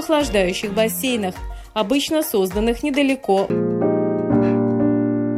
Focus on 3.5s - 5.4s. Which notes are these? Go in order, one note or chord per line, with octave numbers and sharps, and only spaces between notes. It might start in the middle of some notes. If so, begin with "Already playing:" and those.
Already playing: A#2 F3 G#3 F4 G#4
D#4 G4
A#2 G3 D4
D4